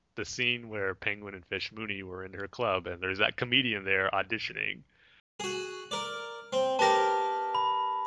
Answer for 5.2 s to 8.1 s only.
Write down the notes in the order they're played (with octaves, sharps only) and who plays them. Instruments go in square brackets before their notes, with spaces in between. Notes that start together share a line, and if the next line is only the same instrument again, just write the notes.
[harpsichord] F#4 G#4
A#4 D5
C4
[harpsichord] B3 G4 A#4 [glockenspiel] A5 A#6
[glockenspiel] B5